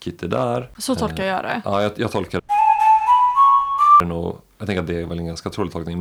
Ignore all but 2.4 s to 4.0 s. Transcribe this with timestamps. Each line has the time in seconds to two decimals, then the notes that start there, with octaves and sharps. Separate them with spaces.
2.50 G#5
2.59 A5
2.67 G#5
2.80 A5
3.07 B5
3.36 C#6
3.79 D6